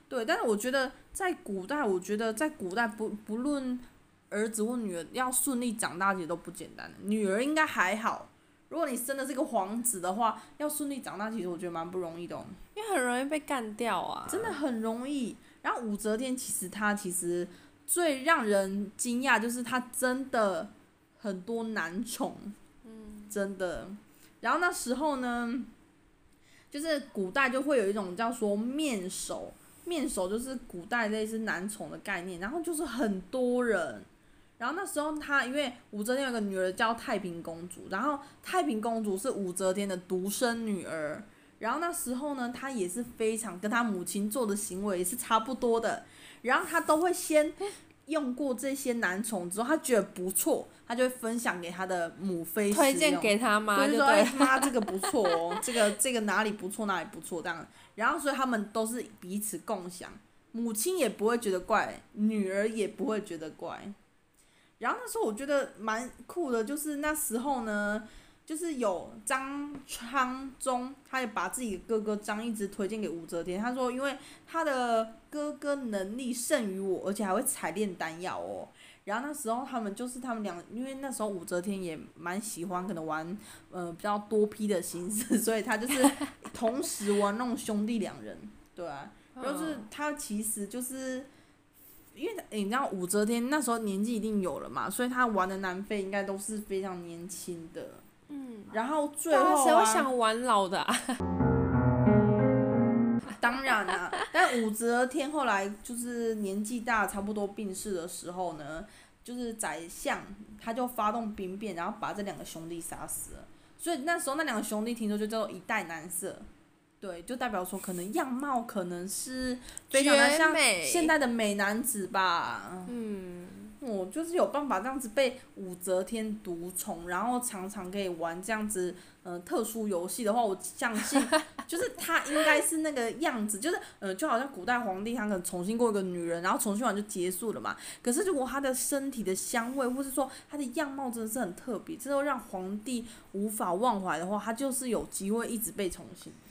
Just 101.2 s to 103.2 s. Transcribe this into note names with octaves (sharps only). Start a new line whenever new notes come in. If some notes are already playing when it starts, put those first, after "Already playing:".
Already playing: F2 F#3
C2
B2
G#3
C4
A#2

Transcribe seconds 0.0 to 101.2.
对，但是我觉得在古代，我觉得在古代不不论儿子或女儿要顺利长大，其实都不简单。女儿应该还好，如果你生的是个皇子的话，要顺利长大，其实我觉得蛮不容易的哦。因为很容易被干掉啊。真的很容易。然后武则天其实她其实。最让人惊讶就是他真的很多男宠，嗯，真的。然后那时候呢，就是古代就会有一种叫说面首，面首就是古代类似男宠的概念。然后就是很多人。然后那时候他因为武则天有个女儿叫太平公主，然后太平公主是武则天的独生女儿。然后那时候呢，她也是非常跟她母亲做的行为也是差不多的。然后他都会先用过这些男宠之后，他觉得不错，他就会分享给他的母妃推荐给他妈，就是说哎妈这个不错哦，这个 这个哪里不错哪里不错这样。然后所以他们都是彼此共享，母亲也不会觉得怪，女儿也不会觉得怪。然后那时候我觉得蛮酷的，就是那时候呢。就是有张昌宗，他也把自己的哥哥张易直推荐给武则天。他说，因为他的哥哥能力胜于我，而且还会采炼丹药哦。然后那时候他们就是他们两，因为那时候武则天也蛮喜欢可能玩，呃，比较多批的形式，所以他就是同时玩弄兄弟两人，对啊。就是他其实就是，因为你知道武则天那时候年纪一定有了嘛，所以他玩的南非应该都是非常年轻的。嗯，然后最后啊，谁会想玩老的啊？